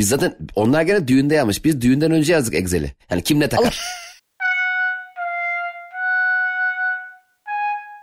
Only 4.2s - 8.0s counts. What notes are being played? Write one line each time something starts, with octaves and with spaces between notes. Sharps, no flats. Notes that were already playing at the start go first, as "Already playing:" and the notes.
F#5
F5
F#5
G#5